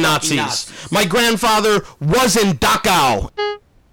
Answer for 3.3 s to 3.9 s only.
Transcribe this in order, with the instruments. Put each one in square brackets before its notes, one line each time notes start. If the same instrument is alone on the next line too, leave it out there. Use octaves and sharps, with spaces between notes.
[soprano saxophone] G#4